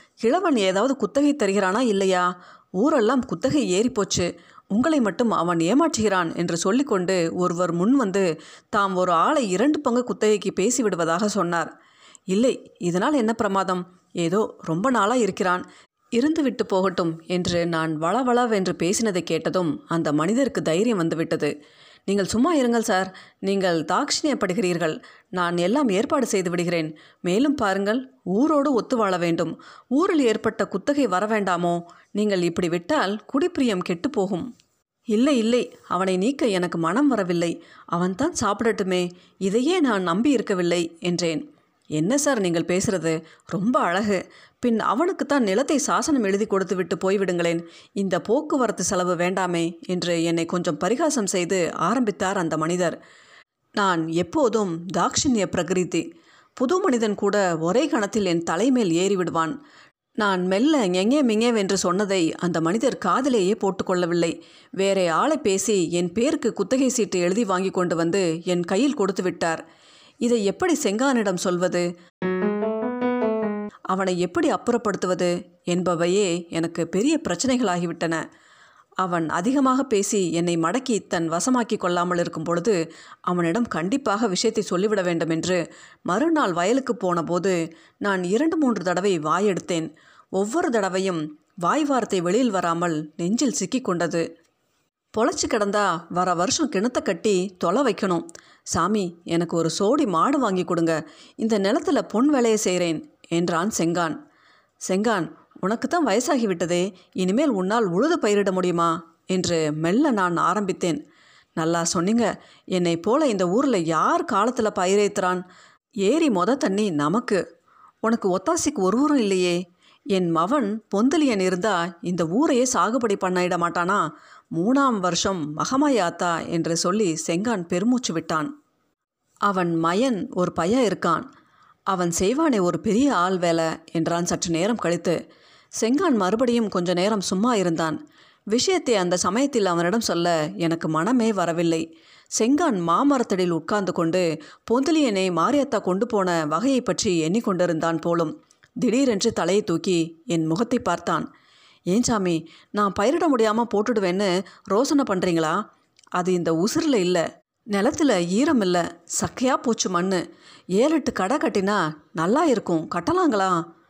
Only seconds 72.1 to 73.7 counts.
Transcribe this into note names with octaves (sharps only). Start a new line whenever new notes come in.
F#3
G#3
A3
B3
B3
A3
G#3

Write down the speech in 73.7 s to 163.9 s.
அவனை எப்படி அப்புறப்படுத்துவது? என்பவையே எனக்கு பெரிய பிரச்சனைகளாகிவிட்டன. அவன் அதிகமாக பேசி என்னை மடக்கி தன் வசமாக்கி கொள்ளாமல் இருக்கும் பொழுது அவனிடம் கண்டிப்பாக விஷயத்தை சொல்லிவிட வேண்டும் என்று மறுநாள் வயலுக்கு போனபோது நான் இரண்டு மூன்று தடவை வாயெடுத்தேன். ஒவ்வொரு தடவையும் வாய் வார்த்தை வெளியில் வராமல் நெஞ்சில் சிக்கி கொண்டது. பொழைச்சி கிடந்தா வர வருஷம் கிணத்த கட்டி தொலை வைக்கணும். சாமி எனக்கு ஒரு சோடி மாடு வாங்கி கொடுங்க. இந்த நிலத்துல பொன் வேலையை செய்கிறேன் என்றான் செங்கான். செங்கான் உனக்கு தான் வயசாகி விட்டதே இனிமேல் உன்னால் உழுது பயிரிட முடியுமா? என்று மெல்ல நான் ஆரம்பித்தேன். நல்லா சொன்னீங்க என்னை போல இந்த ஊரில் யார் காலத்தில் பயிரேத்துறான்? ஏரி மொத தண்ணி நமக்கு. உனக்கு ஒத்தாசிக்கு ஒருவரும் இல்லையே என் மவன் பொந்தலியன் இருந்தா இந்த ஊரையே சாகுபடி பண்ணிட மாட்டானா? மூணாம் வருஷம் மகமாயாத்தா என்று சொல்லி செங்கான் பெருமூச்சு விட்டான். அவன் மயன் ஒரு பையன் இருக்கான். அவன் செய்வானே ஒரு பெரிய ஆள் வேலை என்றான் சற்று நேரம் கழித்து. செங்கான் மறுபடியும் கொஞ்ச நேரம் சும்மா இருந்தான். விஷயத்தை அந்த சமயத்தில் அவனிடம் சொல்ல எனக்கு மனமே வரவில்லை. செங்கான் மாமரத்தடியில் உட்கார்ந்து கொண்டு பொந்தலியனை மாரியாத்தா கொண்டு போன வகையை பற்றி எண்ணிக்கொண்டிருந்தான் போலும். திடீரென்று தலையை தூக்கி என் முகத்தை பார்த்தான். ஏன் சாமி நான் பயிரிட முடியாமல் போட்டுடுவேன்னு ரோசனை பண்ணுறீங்களா அது இந்த உசுரில் இல்லை. நிலத்தில் ஈரம் இல்லை. சக்கையாக போச்சு மண் ஏழு எட்டு கடை கட்டினா நல்லா இருக்கும். கட்டலாங்களா?